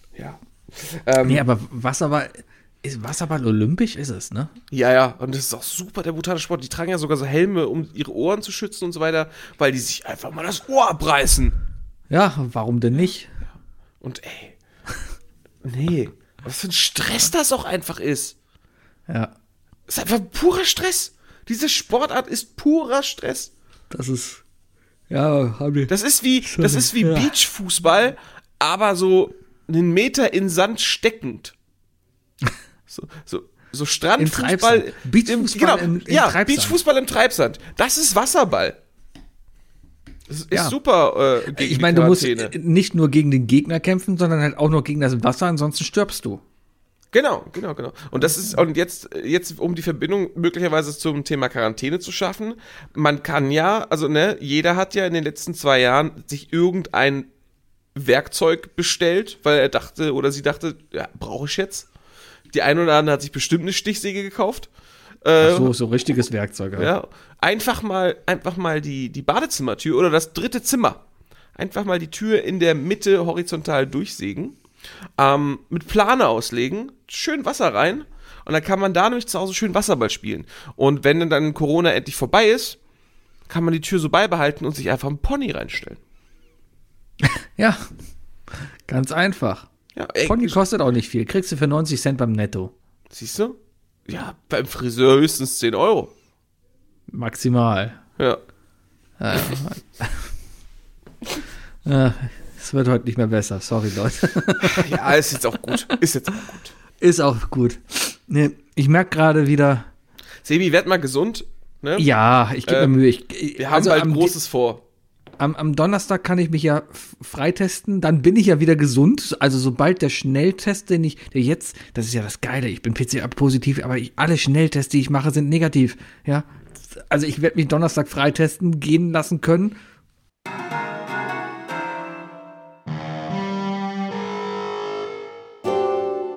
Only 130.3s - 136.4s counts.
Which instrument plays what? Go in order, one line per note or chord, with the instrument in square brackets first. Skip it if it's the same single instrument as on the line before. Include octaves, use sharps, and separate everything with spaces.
[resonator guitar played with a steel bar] G#2 B2 F#3 G3
F3 F4
D#3 G#3 A#3 A#4 D#5
C3 G3 G#3 F#4 G#4
E4 F#4 F#5
E3 F3 D4 E4 C5 A#5
[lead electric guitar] D#2
G3
G#4 A#4
[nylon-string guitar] D4 F#4 G4 A4 C5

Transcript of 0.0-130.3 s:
ja. Ähm, Nee, aber Wasserball, ist Wasserball olympisch? Ist es, ne? Ja, ja, und das ist auch super der brutale Sport. Die tragen ja sogar so Helme, um ihre Ohren zu schützen und so weiter, weil die sich einfach mal das Ohr abreißen. Ja, warum denn nicht? Und ey, nee, was für ein Stress das auch einfach ist. Ja, Das ist einfach purer Stress. Diese Sportart ist purer Stress. das ist. Ja, haben die. Das ist wie, das ist wie Ja. Beachfußball, aber so einen Meter in Sand steckend. So, so, so Strandfußball. Beachfußball im- im ja, Treibsand. Beachfußball im Treibsand. Das ist Wasserball. Das ist Ja. super. Äh, Ich meine, du musst nicht nur gegen den Gegner kämpfen, sondern halt auch noch gegen das Wasser, ansonsten stirbst du. Genau, genau, genau. Und das ist, und jetzt, jetzt, um die Verbindung möglicherweise zum Thema Quarantäne zu schaffen, man kann ja, also ne, jeder hat ja in den letzten zwei Jahren sich irgendein Werkzeug bestellt, weil er dachte oder sie dachte, ja, brauche ich jetzt. Die eine oder andere hat sich bestimmt eine Stichsäge gekauft. Äh, Ach so, so richtiges Werkzeug. Ja. ja, einfach mal, einfach mal die, die Badezimmertür oder das dritte Zimmer. Einfach mal die Tür in der Mitte horizontal durchsägen, ähm, mit Plane auslegen, schön Wasser rein und dann kann man da nämlich zu Hause schön Wasserball spielen. Und wenn dann, dann Corona endlich vorbei ist, kann man die Tür so beibehalten und sich einfach einen Pony reinstellen. ja. Ganz einfach. Ja, ey, Pony kostet auch nicht viel. Kriegst du für 90 Cent beim Netto. siehst du? Ja, beim Friseur höchstens 10 Euro. Maximal. Ja. Äh, Es wird heute nicht mehr besser. Sorry, Leute. Ja, ist jetzt auch gut. Ist jetzt auch gut. Ist auch gut. Nee, ich merke gerade wieder, Sebi, werd mal gesund. Ne? ja, ich gebe Ähm, mir Mühe. Ich, Wir haben also bald Großes vor. Am, am Donnerstag kann ich mich ja freitesten, dann bin ich ja wieder gesund. Also sobald der Schnelltest, den ich, der jetzt, das ist ja das Geile, ich bin PCR-positiv, aber ich, alle Schnelltests, die ich mache, sind negativ. Ja, also ich werde mich Donnerstag freitesten, gehen lassen können